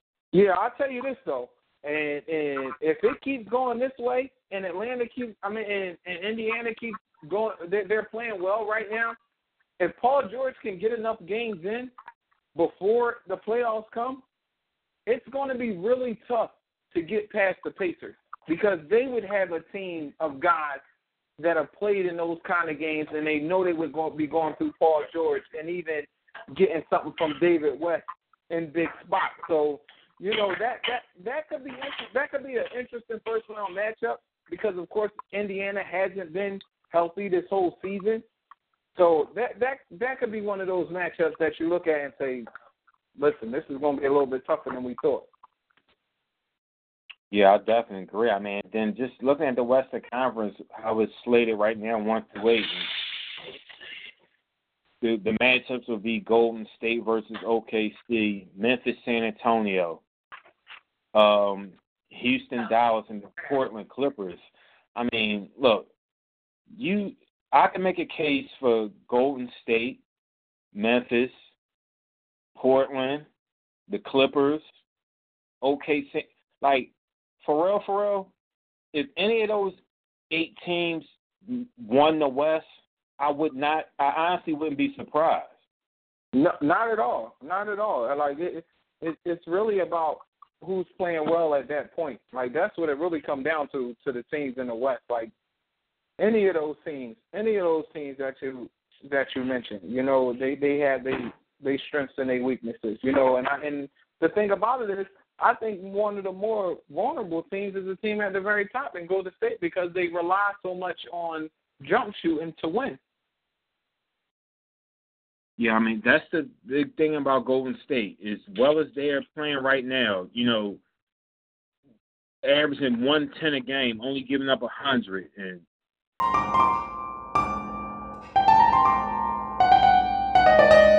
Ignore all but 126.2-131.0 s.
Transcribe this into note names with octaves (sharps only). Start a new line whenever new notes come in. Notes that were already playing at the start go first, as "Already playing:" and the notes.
Already playing: A#5 C6
D6
C6
D6
D6
G5
A5
A#5
C6
D6
F#5
G5
F#5
F#5
D#5
D5
D#5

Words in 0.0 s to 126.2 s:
Yeah, I'll tell you this though, and and if it keeps going this way, and Atlanta keeps, I mean, and, and Indiana keeps going, they're, they're playing well right now. If Paul George can get enough games in before the playoffs come, it's going to be really tough to get past the Pacers because they would have a team of guys that have played in those kind of games and they know they would go, be going through Paul George and even getting something from David West in big spots. So you know that that that could be that could be an interesting first round matchup because of course Indiana hasn't been healthy this whole season. So that that that could be one of those matchups that you look at and say, listen, this is going to be a little bit tougher than we thought. Yeah, I definitely agree. I mean, then just looking at the Western Conference, how it's slated right now, one to eight. The the matchups will be Golden State versus OKC, Memphis, San Antonio, um, Houston, Dallas, and the Portland Clippers. I mean, look, you I can make a case for Golden State, Memphis, Portland, the Clippers, OKC. Like for real, for real, if any of those eight teams won the West, I would not. I honestly wouldn't be surprised. No, not at all. Not at all. Like it, it, it's really about who's playing well at that point. Like that's what it really come down to to the teams in the West. Like any of those teams, any of those teams that you that you mentioned, you know, they they have they they strengths and they weaknesses, you know, and I, and the thing about it is, I think one of the more vulnerable teams is the team at the very top in Golden State because they rely so much on jump shooting to win. Yeah, I mean that's the big thing about Golden State. As well as they are playing right now, you know, averaging one ten a game, only giving up a hundred, and